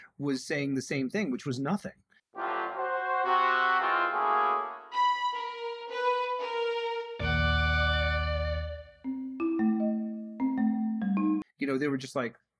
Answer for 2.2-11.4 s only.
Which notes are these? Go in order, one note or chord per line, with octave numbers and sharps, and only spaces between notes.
A1 A2 F3 F#3 F4 G4
F#4 C5
C3 F#4
E3 G#3 C4 F4
A3 A#3 C#4 E4 F#4 G#4
B5
A#4
B4
A#4
A#1 D#2 D5 F#5 D6
C4
E4
A3
D#5
C4
A3
G3
D#4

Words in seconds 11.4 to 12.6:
You know, they were just like,